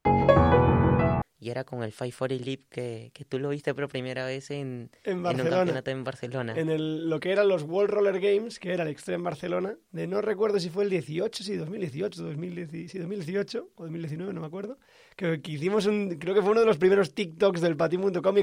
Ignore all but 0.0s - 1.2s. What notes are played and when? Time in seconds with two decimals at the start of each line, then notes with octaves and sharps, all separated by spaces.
0.05 F#1 G#4
0.21 F#1
0.29 C#5
0.36 E2
0.52 B2 B4
0.68 F#1
0.83 F#1
0.99 E5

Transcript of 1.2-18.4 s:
Y era con el 540 Leap que, que tú lo viste por primera vez en, En en un Barcelona. campeonato en Barcelona. En el, lo que eran los World Roller Games, que era el Extreme Barcelona, de no recuerdo si fue el 18, si 2018, 2010, si 2018 o 2019, no me acuerdo, que, que hicimos un, creo que fue uno de los primeros TikToks del patín.com y